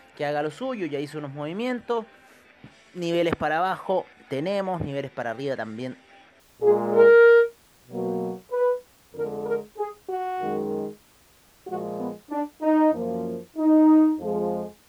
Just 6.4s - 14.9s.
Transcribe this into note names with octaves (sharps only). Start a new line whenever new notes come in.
A#2 G#3 G#4
A#4
B2 F#3 A#3
B4
F2 D3 G#3 A#4
A#4
G#4
F#4
F#2 D#3 G#3
A#2 F3 G#3 F#4
B3
D4
D#4
F#2 F3 A#3
D#4
F2 F3 G#3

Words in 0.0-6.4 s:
que haga lo suyo, ya hizo unos movimientos. Niveles para abajo, tenemos, niveles para arriba también